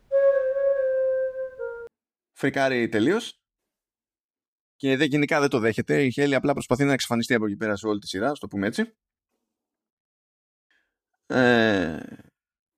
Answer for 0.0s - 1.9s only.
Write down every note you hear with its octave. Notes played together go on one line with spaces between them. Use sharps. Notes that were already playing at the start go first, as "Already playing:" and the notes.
C#5
C5
C#5
C5
A#4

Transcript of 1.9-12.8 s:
Φρικάρει τελείως. Και δεν, γενικά δεν το δέχεται. Η Χέλη απλά προσπαθεί να εξαφανιστεί από εκεί πέρα σε όλη τη σειρά, ας το πούμε έτσι. Ε,